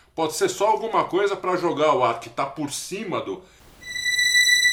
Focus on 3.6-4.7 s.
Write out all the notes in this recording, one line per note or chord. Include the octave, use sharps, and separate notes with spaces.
B6